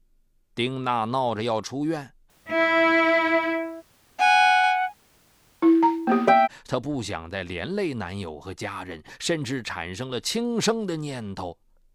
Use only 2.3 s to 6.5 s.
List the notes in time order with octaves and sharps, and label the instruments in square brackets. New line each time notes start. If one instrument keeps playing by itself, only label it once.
[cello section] E4
[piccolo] F#5 [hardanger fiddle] G#5
[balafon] E4
A#5
A#3 B3 G4
[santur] E5 G5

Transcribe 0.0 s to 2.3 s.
丁娜闹着要出院，